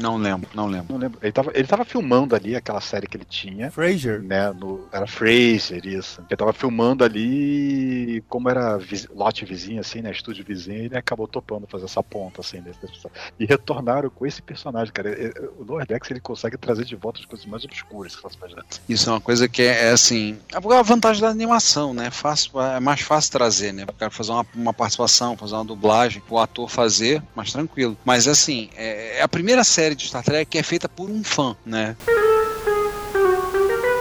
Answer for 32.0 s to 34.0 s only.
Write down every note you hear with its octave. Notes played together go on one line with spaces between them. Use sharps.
A#4
G#4
A4
G#4
G4
F#4
G4
A#4
B4